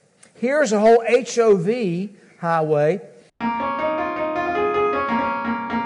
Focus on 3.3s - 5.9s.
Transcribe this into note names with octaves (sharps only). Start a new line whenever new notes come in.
A#3
C#4
D#4
F4
D#4
F4
F4
G#4
G#4
C#4
A#3
C#4
A#3
A#3